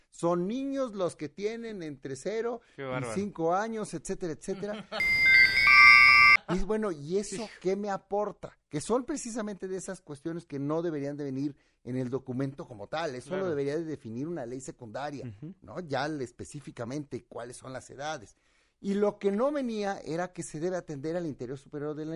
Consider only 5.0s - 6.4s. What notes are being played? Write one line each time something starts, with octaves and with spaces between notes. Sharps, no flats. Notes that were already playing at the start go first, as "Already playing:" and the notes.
Already playing: C7
G6
B6
C7
C#7
D6 D7
C7
C#7
D6 D7